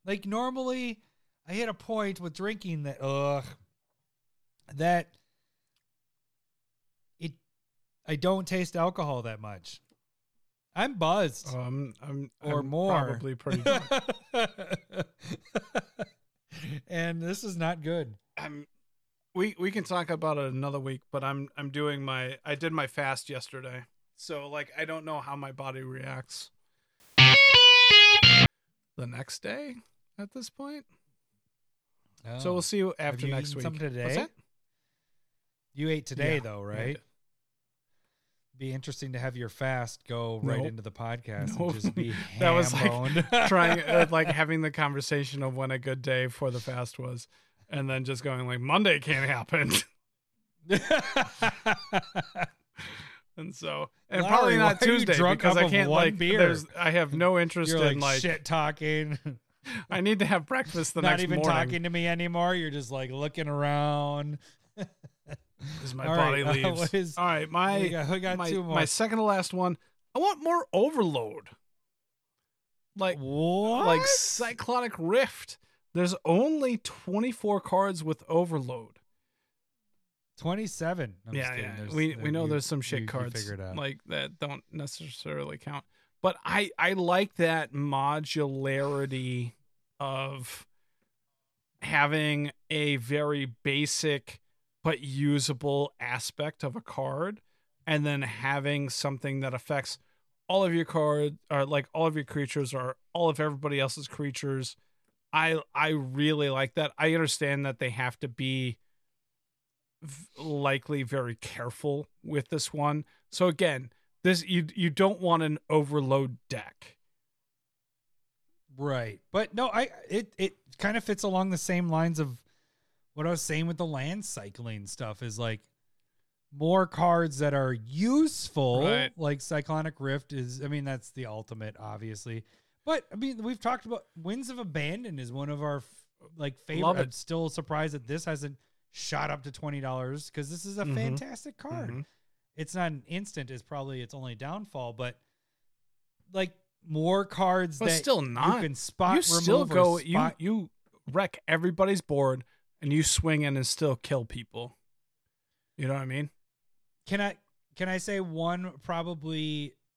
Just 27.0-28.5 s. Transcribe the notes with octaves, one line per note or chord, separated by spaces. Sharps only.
C3
C#5
B4
G#4
B1 F5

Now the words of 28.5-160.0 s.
the next day at this point. So we'll see after next week. something today? What's that? You ate today Yeah, though, right? Be interesting to have your fast go right Nope. into the podcast Nope. and just be That was like trying uh, like having the conversation of when a good day for the fast was, and then just going like Monday can't happen, and so and Larry, probably not why are you Tuesday because I can't like beer? there's I have no interest You're in like, like shit talking, I need to have breakfast the next morning. not next even morning. talking to me anymore. You're just like looking around. As my All body right, uh, leaves. what is- All right, my got- got my, two more. my second to last one. I want more overload. Like What? like Cyclonic Rift. There's only 24 cards with overload. 27. I'm yeah, yeah. There's- we we know you- there's some shit you cards out. like that don't necessarily count. But I I like that modularity of having a very basic but usable aspect of a card and then having something that affects all of your card or like all of your creatures or all of everybody else's creatures. I I really like that. I understand that they have to be v- likely very careful with this one. So again, this you you don't want an overload deck. Right. But no, I it it kind of fits along the same lines of what I was saying with the land cycling stuff is like more cards that are useful Right. like Cyclonic Rift is I mean that's the ultimate obviously. But I mean we've talked about Winds of Abandon is one of our f- like favorite I'm still surprised that this hasn't shot up to $20 cuz this is a Mhm. fantastic card. Mhm. It's not an instant is probably its only downfall but like more cards But that still not. you can spot you still go spot- you you wreck everybody's board and you swing in and still kill people. You know what I mean? Can I can I say one probably